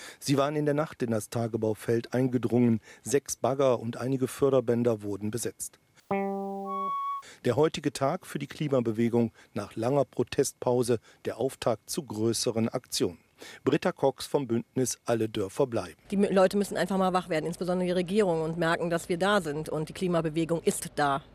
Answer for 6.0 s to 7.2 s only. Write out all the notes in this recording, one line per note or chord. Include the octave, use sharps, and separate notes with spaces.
G3
C#6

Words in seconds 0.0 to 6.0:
Sie waren in der Nacht in das Tagebaufeld eingedrungen. Sechs Bagger und einige Förderbänder wurden besetzt.